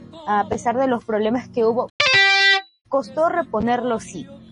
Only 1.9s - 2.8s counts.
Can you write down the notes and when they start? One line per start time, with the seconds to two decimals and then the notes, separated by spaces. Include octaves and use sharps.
2.01 D5
2.07 C5
2.14 G4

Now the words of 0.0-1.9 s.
a pesar de los problemas que hubo.